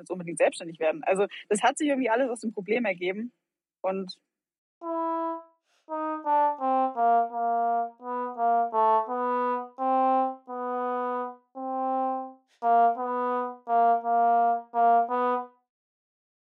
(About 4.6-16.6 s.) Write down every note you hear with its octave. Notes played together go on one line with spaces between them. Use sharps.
E4
D#4
D4
C4
A#3
A#3
B3
A#3
A3
B3
C4
B3
C4
A#3
B3
A#3
A#3
A#3
B3